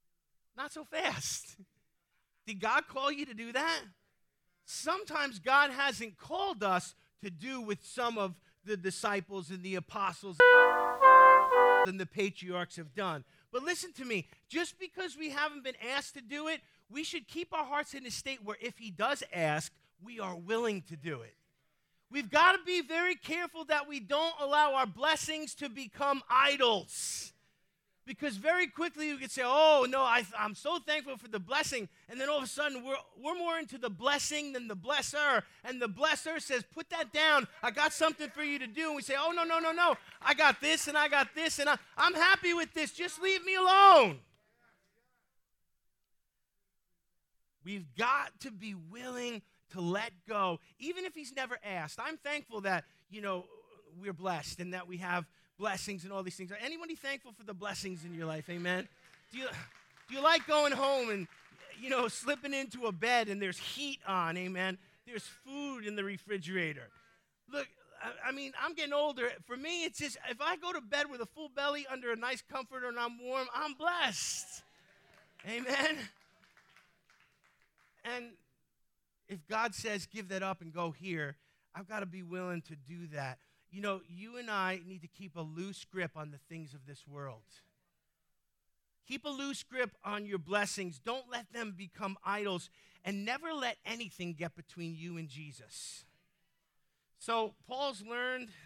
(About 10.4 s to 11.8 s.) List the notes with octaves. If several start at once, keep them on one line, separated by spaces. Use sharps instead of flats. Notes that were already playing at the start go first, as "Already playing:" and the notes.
Already playing: B4
B3 D4 F4
G3 C4 F4 C5
B3 D4 G4 B4